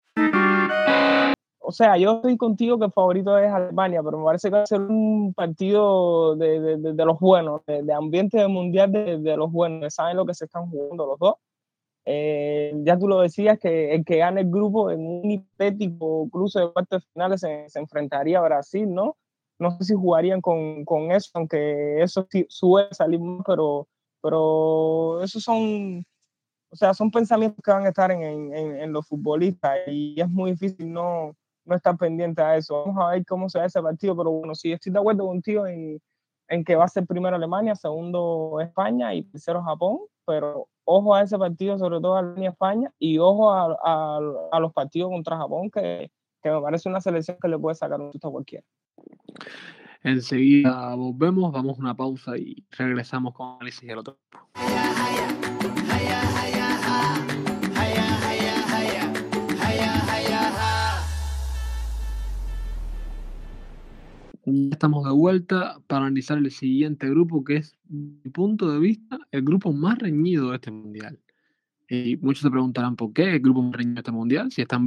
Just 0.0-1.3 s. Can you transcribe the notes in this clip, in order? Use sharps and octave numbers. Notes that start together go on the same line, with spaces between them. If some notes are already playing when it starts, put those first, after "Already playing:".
A3 D#4
G3 D4 F4 F#4
D#5 F#5
C#4 B4 C5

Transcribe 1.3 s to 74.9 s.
o sea, yo estoy contigo que el favorito es Alemania, pero me parece que va a ser un partido de, de, de los buenos, de, ambiente mundial de, los buenos, saben lo que se están jugando los dos. Eh, ya tú lo decías, que el que gane el grupo en un hipotético cruce de cuartos finales se, se, enfrentaría a Brasil, ¿no? No sé si jugarían con, con eso, aunque eso suele salir más, pero, pero esos son, o sea, son pensamientos que van a estar en, en, en los futbolistas y es muy difícil no, no estar pendiente a eso. Vamos a ver cómo se da ese partido, pero bueno, sí, estoy de acuerdo contigo en, en que va a ser primero Alemania, segundo España y tercero Japón, pero ojo a ese partido, sobre todo Alemania España, y ojo a, a, a, los partidos contra Japón, que, que, me parece una selección que le puede sacar un susto a cualquiera. Enseguida volvemos, vamos a una pausa y regresamos con análisis del otro. Ya estamos de vuelta para analizar el siguiente grupo, que es, mi punto de vista, el grupo más reñido de este mundial. Y muchos se preguntarán por qué el grupo más reñido de este mundial, si están